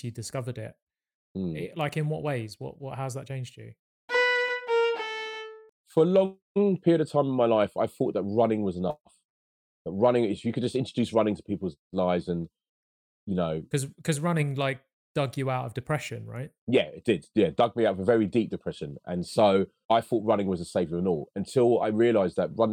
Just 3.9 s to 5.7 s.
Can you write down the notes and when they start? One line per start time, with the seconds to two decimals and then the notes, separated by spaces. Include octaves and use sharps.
4.10 B4
4.68 A#4
4.96 A4